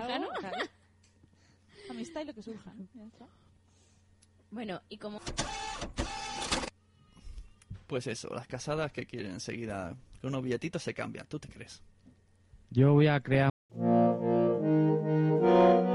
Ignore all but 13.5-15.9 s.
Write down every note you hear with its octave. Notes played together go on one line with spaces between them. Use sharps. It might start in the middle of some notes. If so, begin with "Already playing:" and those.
A#2 F3 A#3
A#2 F3 A#3
D#3 G#3 D#4
D#3 G#3 D#4
F#3 B3 F4 A#4
F#3 B3